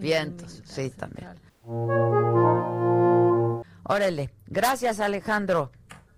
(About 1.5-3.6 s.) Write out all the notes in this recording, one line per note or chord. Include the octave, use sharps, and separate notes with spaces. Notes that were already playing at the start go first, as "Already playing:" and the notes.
A#2
A#2 C#5
A#2 G#4
F3 F4
D#4
F4
A#2
F3
A#2
A#2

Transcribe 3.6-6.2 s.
Órale, gracias Alejandro.